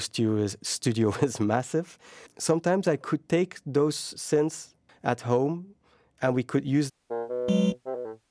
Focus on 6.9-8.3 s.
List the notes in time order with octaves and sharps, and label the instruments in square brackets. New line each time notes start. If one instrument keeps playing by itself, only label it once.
[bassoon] A#2
B2
[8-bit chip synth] F#3 G#3
[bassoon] C3
B2
A2